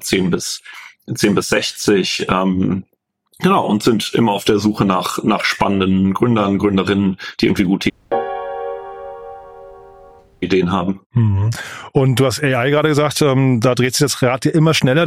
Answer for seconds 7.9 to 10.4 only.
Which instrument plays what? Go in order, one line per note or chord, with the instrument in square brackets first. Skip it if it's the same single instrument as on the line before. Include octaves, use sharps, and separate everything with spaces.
[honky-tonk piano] G4 A#4 C#5 F#5 G5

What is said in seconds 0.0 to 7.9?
10 bis 10 bis 60. Ähm, Genau, und sind immer auf der Suche nach, nach spannenden Gründern, Gründerinnen, die irgendwie gute